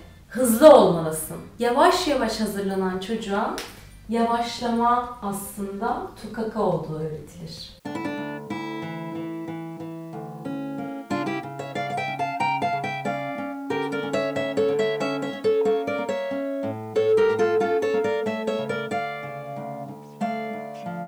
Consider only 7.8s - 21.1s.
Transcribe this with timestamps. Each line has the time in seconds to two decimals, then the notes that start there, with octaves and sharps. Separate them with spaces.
7.85 D2 D4
7.95 E4
8.05 D4
8.17 D2
8.50 D2 E4
8.82 E3
9.15 E3
9.48 E3
9.80 E3
10.13 D2
10.45 C#4
10.78 A#3
11.10 C#3 D4 F4
11.26 E4 G4
11.43 C#3
11.59 C#5 E5
11.75 C#3 D5 F5
11.90 F5
11.97 E5 G5
12.08 C#4
12.19 F5 A5
12.40 C#3 G5 A#5
12.62 F5 A5
12.73 C#3
12.84 E5 G5
13.05 C#4 D5 F5
13.38 C#4
13.70 D3 G4 A#4
13.92 A#4 D5
14.03 C#4
14.13 C#5 E5
14.35 D2 C#5 E5
14.57 A4 C#5
14.68 D3
14.79 C#5 E5
15.00 C#4 C#5 E5
15.22 C#5 E5
15.33 C#4
15.44 A4 C#5
15.65 A#3 A4 C#5
15.87 A#4 D5
15.98 A#3
16.09 C#5 E5
16.31 C#4
16.63 A2
16.96 A2 A4 C#5
17.17 G4 A#4
17.28 A2
17.39 F4 A4
17.60 C#4 F4 A4
17.82 A4 C#5
17.94 A#3
18.04 A#4 D5
18.26 A3 C#5 E5
18.47 C#5 E5
18.58 C#3
18.69 A#4 D5
18.91 D2 D5 F5
19.23 C#3
19.56 D2
19.88 D2
20.21 A3 D5 F5
20.53 D2
20.86 F3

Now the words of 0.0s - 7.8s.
hızlı olmalısın. Yavaş yavaş hazırlanan çocuğa yavaşlama aslında tukaka olduğu öğretilir.